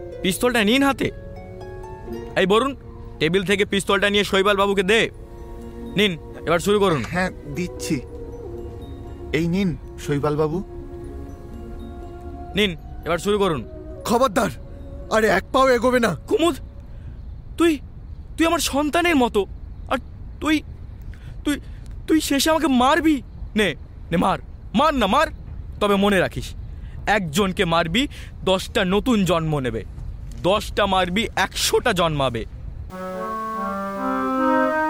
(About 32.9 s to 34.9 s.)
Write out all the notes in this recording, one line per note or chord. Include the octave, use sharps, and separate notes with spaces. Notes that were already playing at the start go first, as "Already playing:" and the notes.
Already playing: F#3
A3
G3
C4
D#4